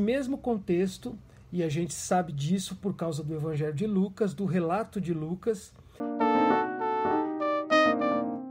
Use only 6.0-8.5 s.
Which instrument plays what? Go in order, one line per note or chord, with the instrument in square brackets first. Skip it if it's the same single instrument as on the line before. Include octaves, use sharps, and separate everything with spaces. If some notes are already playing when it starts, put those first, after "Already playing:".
Already playing: [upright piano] A#3 D4
[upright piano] A#3 D4 [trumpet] A4
[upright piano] C4 D#4
D4 F#4
[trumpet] A4
[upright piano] F#4
D#4 G4
[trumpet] D5
[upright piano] C4 D#4 [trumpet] D#5
[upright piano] A#3 D4
[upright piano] C4 [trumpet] D5
[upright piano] A#3
C4